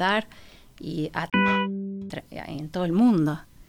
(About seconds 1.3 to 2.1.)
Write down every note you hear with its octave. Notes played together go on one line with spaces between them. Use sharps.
G3 B4